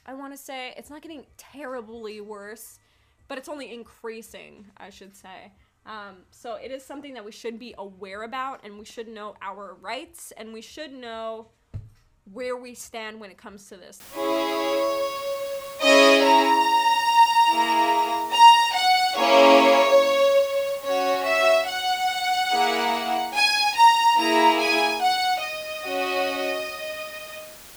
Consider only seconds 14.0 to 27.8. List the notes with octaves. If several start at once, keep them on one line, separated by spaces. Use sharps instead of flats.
C#4 E4 G#4 C#5
C#4 E4 G#4 D#5
A#5
A#3 E4 G#4
A#5
F#5
A#3 C#4 E4 G#4 C#5
C#4 F#4 C#5
E5
F#5
A#3 E4 G#4
G#5
A#5
A#3 E4 G#4 A#5
G#5
F#5
D#5
C#4 F#4